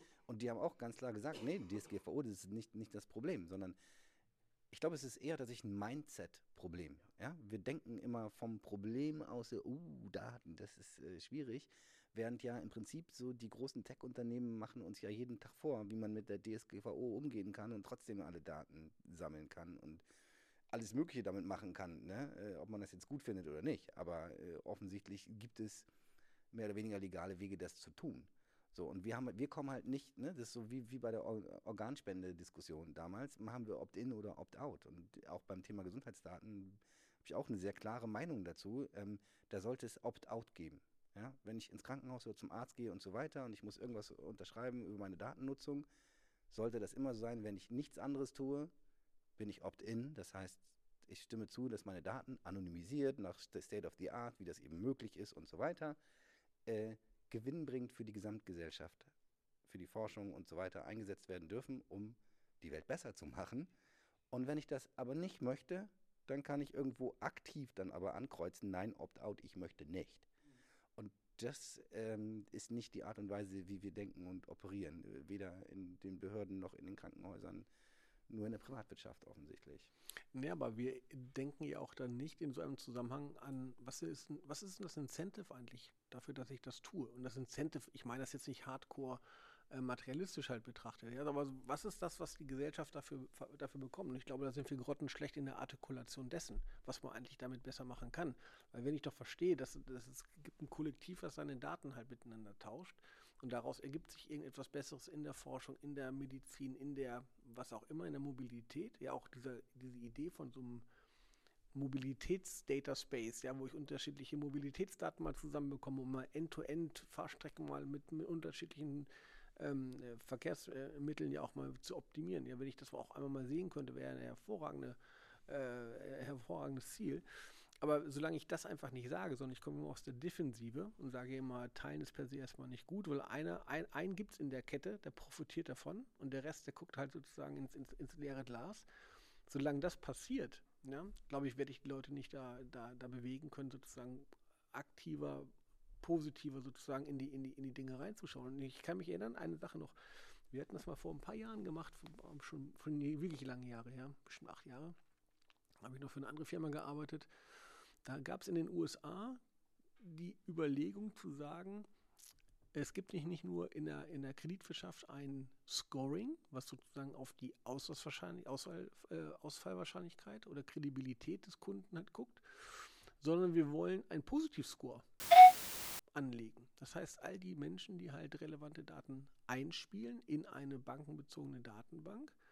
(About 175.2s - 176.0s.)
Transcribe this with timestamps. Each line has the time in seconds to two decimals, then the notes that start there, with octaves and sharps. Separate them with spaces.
175.30 F5
175.34 F#5